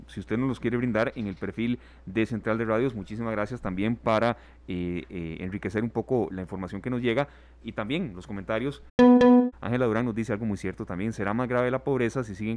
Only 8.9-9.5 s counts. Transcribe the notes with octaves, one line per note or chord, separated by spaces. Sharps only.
B3
B3